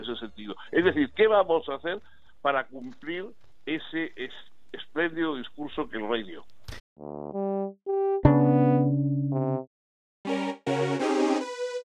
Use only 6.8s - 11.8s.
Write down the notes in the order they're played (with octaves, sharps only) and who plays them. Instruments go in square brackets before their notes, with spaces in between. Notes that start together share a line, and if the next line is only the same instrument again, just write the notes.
[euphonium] D2
G3
G4
[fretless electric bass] C#3 D4 [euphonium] B3
[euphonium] C3
[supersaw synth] G3 C#4 A#4
C#3 C#4 F#4 A#4
C4 C#4 D#4 G4 G#4
B4